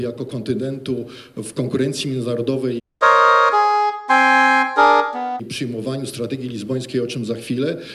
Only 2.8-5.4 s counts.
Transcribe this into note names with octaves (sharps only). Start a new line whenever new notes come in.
A#4 C5 C#5 D#5
G#4
C4 G5 G#5 C6
D4 G#4 A#4
B3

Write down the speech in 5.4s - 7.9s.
i przyjmowaniu strategii lizbońskiej, o czym za chwilę,